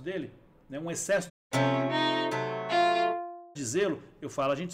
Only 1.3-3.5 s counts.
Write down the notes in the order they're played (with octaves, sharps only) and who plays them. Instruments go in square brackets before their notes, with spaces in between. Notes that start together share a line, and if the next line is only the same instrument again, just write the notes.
[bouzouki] C3 F3 A3 [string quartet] C#4
[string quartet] D#4
[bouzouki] C3 F#3 A3
[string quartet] F4